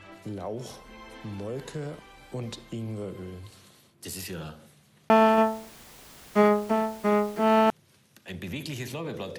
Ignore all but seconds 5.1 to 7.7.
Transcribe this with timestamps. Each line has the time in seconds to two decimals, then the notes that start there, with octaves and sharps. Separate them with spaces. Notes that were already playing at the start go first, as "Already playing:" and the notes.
Already playing: A3
6.36 G#3
6.69 A3
7.04 G#3
7.38 A3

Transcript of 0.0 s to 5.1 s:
Lauch, Molke und Ingweröl. Das ist ja